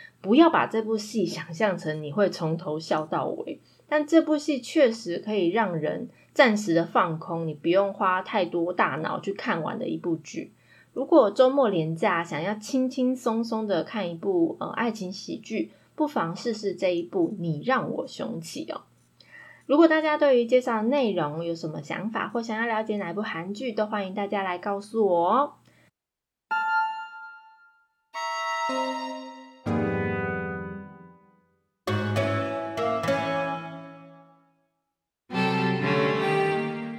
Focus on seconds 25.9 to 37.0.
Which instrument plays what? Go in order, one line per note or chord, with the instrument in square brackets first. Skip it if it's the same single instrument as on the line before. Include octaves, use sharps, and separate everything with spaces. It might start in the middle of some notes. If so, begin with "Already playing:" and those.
[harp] A5 [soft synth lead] F6
[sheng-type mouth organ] E5 [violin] A#5 [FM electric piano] C#6
[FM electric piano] C4 C5 D#5
[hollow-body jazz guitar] F2 D#3 G3 [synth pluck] G#2 A#3 G#4 [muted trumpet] B3
[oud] G#2 F#4
E3 C#4
A#3 E5
E3 C#4
[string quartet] C3 F#3 G3 G4 A4
D3 G3 A3 C#4
D#3 G4
A#3